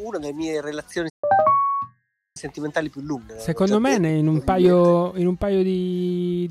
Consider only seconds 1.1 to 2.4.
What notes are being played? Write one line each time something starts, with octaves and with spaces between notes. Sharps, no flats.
D5
G5
D#5
C#6